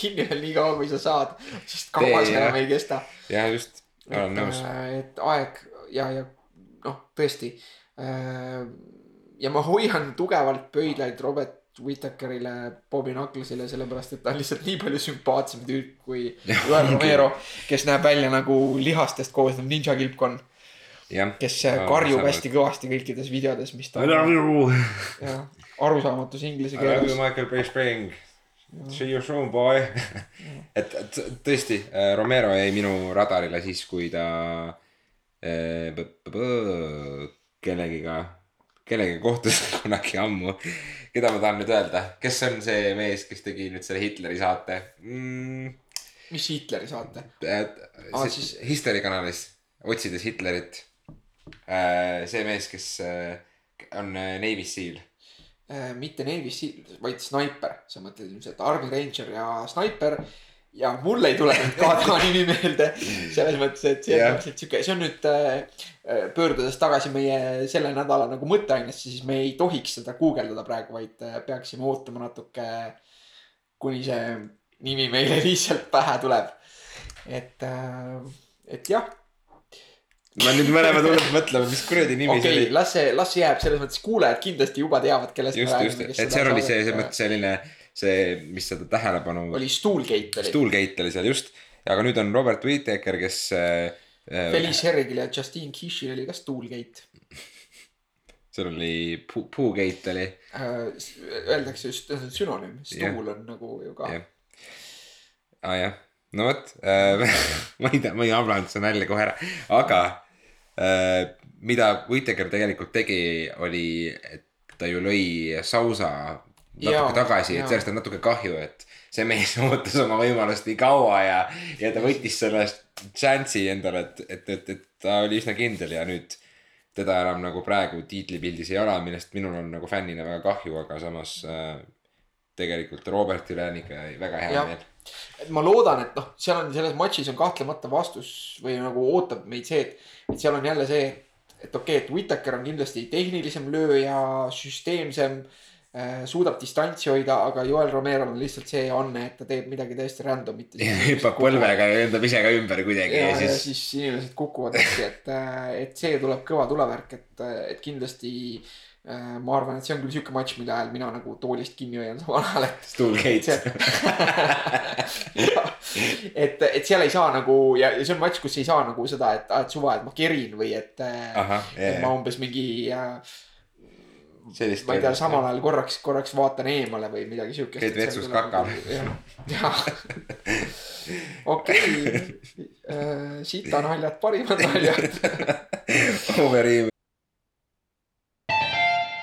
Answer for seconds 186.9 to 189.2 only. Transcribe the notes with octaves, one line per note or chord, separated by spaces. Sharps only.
A5
G5
F5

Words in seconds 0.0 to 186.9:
kinni veel nii kaua, kui sa saad, sest kaua see enam ei kesta jah just, olen nõus. et, et aeg ja, ja noh, tõesti. Ja ma hoian tugevalt pöidlaid Robert Whittakerile, Bobby Knucklesile, sellepärast et ta on lihtsalt nii palju sümpaatsem tüüp kui Joel Romero, kes näeb välja nagu lihastest koosnev ninja kilpkonn, kes karjub hästi kõvasti kõikides videodes, mis ta I love you. arusaamatus inglise I love you, keeles. Michael Brisbane. See you soon, boy. et, tõesti, Romero jäi minu radarile siis, kui ta põ- kellegiga, kellegagi kohtus kunagi ammu. keda ma tahan nüüd öelda, kes on see mees, kes tegi nüüd selle Hitleri saate mm,? mis Hitleri saate? Ah, siis History kanalis, otsides Hitlerit. see mees, kes eh, on eh, Navy Seal Äh, mitte Navy Seal, vaid Sniper, sa mõtled ilmselt Army Ranger ja Sniper. Ja mul ei tule nüüd ka tema nimi meelde. selles mõttes, et see on täpselt sihuke, see on nüüd äh, pöördudes tagasi meie selle nädala nagu mõtteainesse, siis me ei tohiks seda guugeldada praegu, vaid äh, peaksime ootama natuke. kuni see nimi meile lihtsalt pähe tuleb. et, et jah ma nüüd mõlemad hullult mõtleme, mis kuradi nimi okei see okay, oli. las see, las see jääb, selles mõttes kuulajad kindlasti juba teavad, kellest just, just, et seal oli see, selles mõttes selline see, mis seda tähelepanu. oli Stoolgate oli. Stoolgate oli seal just, aga nüüd on Robert Whittaker, kes äh,. Felice Herrigil ja Justine Kishil oli ka Stoolgate seal oli Poo- Poogate oli, äh,. Öeldakse just, see on sünonüüm, stool on nagu ju ka jah. aa jah, no vot äh, ma ei tea, ma ei hablanud seda nalja kohe ära, aga äh, mida Whittaker tegelikult tegi, oli, et ta ju lõi Sausa natuke Jaa, tagasi, et sellest on natuke kahju, et see mees ootas oma võimalust nii kaua ja, ja ta võttis sellest šansi endale, et, et, et, et ta oli üsna kindel ja nüüd teda enam nagu praegu tiitlipildis ei ole, millest minul on nagu fännina väga kahju, aga samas äh, tegelikult Robertile on ikka väga hea Jah. meel. et ma loodan, et noh, seal on selles matšis on kahtlemata vastus või nagu ootab meid see, et, et seal on jälle see, et okei okay,, et Whittaker on kindlasti tehnilisem lööja, süsteemsem äh,. Suudab distantsi hoida, aga Joel Romero'l on lihtsalt see anne, et ta teeb midagi täiesti random'it. hüppab põlvega ja lendab ise ka ümber kuidagi ja, ja, ja siis siis inimesed kukuvad hästi, et, et see tuleb kõva tulevärk, et, et kindlasti äh, ma arvan, et see on küll sihuke matš, mille ajal mina nagu toolist kinni hoian samal ajal, et. Stool Gates. et, et seal ei saa nagu ja, ja see on matš, kus ei saa nagu seda, et, et suva, et ma kerin või et, et ma umbes mingi äh, sellist. ma ei tea, samal ajal korraks, korraks vaatan eemale või midagi siukest. Käid vetsus kakal. jah, okei, sitanaljad, parimad naljad. Overeem